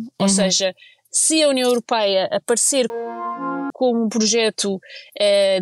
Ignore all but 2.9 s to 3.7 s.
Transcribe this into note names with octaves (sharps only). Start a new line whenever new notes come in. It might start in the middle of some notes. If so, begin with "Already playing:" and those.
Already playing: A#3
F4
F3 C#4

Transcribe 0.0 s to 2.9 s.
Uhum. Ou seja, se a União Europeia aparecer